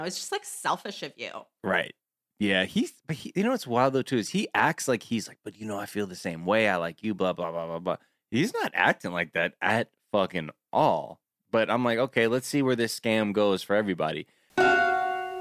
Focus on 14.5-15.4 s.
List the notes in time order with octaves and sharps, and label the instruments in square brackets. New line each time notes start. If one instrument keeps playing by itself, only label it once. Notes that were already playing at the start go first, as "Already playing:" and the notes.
[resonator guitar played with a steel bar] F#4 F5